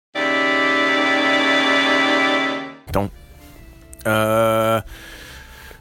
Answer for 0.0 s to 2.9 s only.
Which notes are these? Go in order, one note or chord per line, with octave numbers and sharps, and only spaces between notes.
D#2 C#3 D#4 G4 D5 E5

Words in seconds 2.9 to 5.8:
Então. Uh,